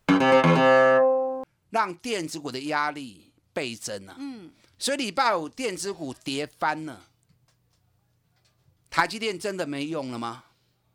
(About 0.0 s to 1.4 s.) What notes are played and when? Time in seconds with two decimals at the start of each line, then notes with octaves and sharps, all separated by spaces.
0.09 F#2
0.20 C3
0.32 C3
0.44 E2
0.55 C3